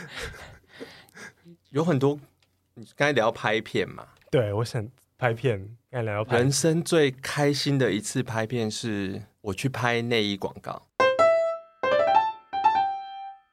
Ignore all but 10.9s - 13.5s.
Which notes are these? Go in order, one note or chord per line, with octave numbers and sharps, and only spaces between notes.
C5
E5
C5
D5
E5
G5
A5
G5
A5
G5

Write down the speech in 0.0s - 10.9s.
有很多，你刚才聊拍片嘛？对，我想拍片，刚才聊拍片。人生最开心的一次拍片是我去拍内衣广告。